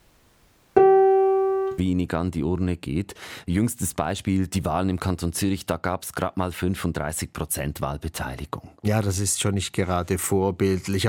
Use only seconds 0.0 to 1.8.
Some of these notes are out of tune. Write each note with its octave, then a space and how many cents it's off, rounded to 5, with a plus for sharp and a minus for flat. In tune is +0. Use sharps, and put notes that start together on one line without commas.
G4 -30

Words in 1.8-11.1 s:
wenig an die Urne geht. Jüngstes Beispiel, die Wahlen im Kanton Zürich, da gab es gerade mal 35 Prozent Wahlbeteiligung. Ja, das ist schon nicht gerade vorbildlich.